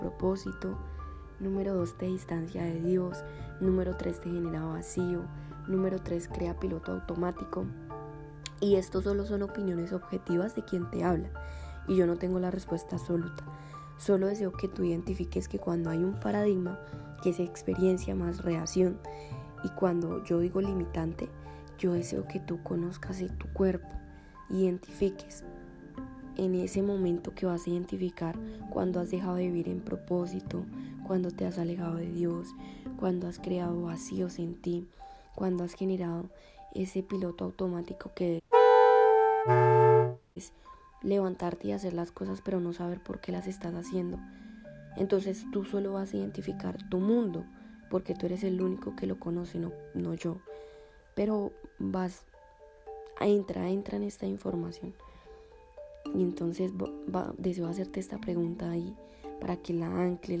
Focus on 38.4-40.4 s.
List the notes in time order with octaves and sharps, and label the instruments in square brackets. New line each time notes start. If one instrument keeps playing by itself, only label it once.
[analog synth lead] A4 [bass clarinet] B4 [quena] G5
[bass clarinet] B2 [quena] A5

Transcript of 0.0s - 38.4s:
propósito. Número dos, te distancia de Dios. Número tres, te genera vacío. Número tres, crea piloto automático. Y estos solo son opiniones objetivas de quien te habla y yo no tengo la respuesta absoluta. Solo deseo que tú identifiques que cuando hay un paradigma, que es experiencia más reacción, y cuando yo digo limitante, yo deseo que tú conozcas tu cuerpo, identifiques en ese momento que vas a identificar cuando has dejado de vivir en propósito, cuando te has alejado de Dios, cuando has creado vacíos en ti, cuando has generado ese piloto automático que